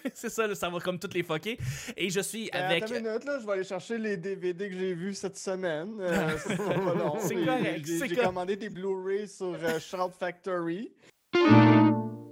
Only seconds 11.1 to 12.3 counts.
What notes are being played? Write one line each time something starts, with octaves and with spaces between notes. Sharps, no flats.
F4
A#2 A3 D4 D#4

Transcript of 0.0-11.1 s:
C'est ça, ça va comme toutes les fucker. Et je suis Euh, avec... Attends une minute, là, je vais aller chercher les DVD que j'ai vus cette semaine. Euh, c'est pas long. C'est J'ai- correct, J'ai c'est j'ai correct. commandé des Blu-ray sur euh, Shout Factory.